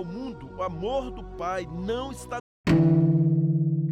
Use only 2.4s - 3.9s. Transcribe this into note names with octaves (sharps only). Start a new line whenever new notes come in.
D3 E3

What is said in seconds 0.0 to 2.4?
mundo, o amor do Pai não está